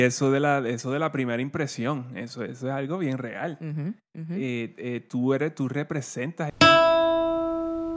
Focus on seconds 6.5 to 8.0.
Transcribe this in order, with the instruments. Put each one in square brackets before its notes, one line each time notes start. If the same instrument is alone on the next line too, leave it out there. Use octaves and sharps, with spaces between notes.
[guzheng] E4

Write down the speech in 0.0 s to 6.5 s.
Y eso de la, eso de la primera impresión, eso, eso es algo bien real. Eh, eh, tú, eres, tú representas